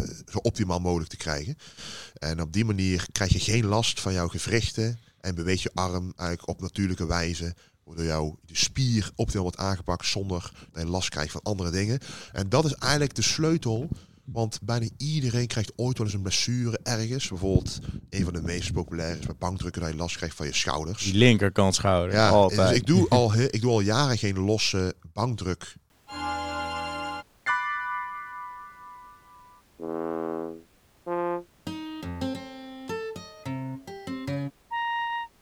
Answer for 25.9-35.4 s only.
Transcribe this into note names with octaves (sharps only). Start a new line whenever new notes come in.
E2 D4 G#5 C6 F6
B5 D6 F#6 A6 C7
E2
F3
D#4
F2
C4
C4
A4
D#5
C3
G4
C4
C#3
A#5